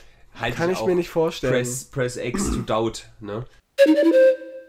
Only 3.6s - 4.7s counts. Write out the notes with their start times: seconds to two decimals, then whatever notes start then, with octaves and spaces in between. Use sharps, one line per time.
3.79 C#5
3.87 D#4
3.95 D5
4.04 E4
4.12 C5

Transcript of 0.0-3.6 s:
Halt Kann ich mir nicht vorstellen. Press, press X to doubt, ne?